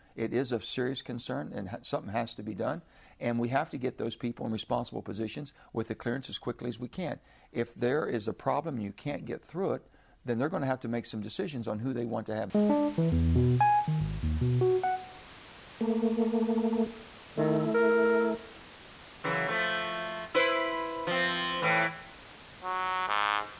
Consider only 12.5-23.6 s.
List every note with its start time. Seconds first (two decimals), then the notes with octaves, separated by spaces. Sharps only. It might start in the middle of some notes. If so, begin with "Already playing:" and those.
12.55 G#3
12.70 D4
12.98 E3
13.12 E2
13.36 B2
13.61 G#5
13.88 D#3
14.01 G#1
14.23 D#2
14.41 B2
14.61 F#4
14.83 F#5
15.81 A3 A#3
17.37 D#3 A3 E4
17.74 A#4
19.24 F#2 C#3 E3
19.48 F3 A3
20.34 E4 B4 C5
21.07 F3 C4
21.62 A2 E3
22.64 F#3
23.08 G#2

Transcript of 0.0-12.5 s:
It is of serious concern, and ha- something has to be done. And we have to get those people in responsible positions with the clearance as quickly as we can. If there is a problem and you can't get through it, then they're going to have to make some decisions on who they want to have